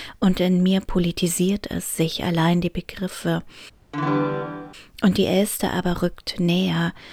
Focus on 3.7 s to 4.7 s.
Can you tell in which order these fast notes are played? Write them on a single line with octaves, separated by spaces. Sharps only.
D3 E3 B3 G3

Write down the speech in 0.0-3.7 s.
und in mir politisiert es sich allein die Begriffe,